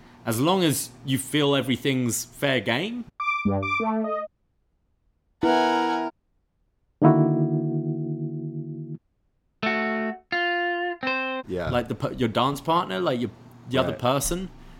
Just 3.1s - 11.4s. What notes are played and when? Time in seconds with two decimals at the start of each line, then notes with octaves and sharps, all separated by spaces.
3.20 D6
3.45 G2
3.63 D6
3.80 A3
4.04 D#5
5.43 B3 E4 A#4 F#5 G#5
7.02 D3 D#3 A#3 E4 F#4
9.63 A3 F#4
10.32 F4
11.03 C4 C5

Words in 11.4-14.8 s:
Yeah. Like the your dance partner, like your the other person.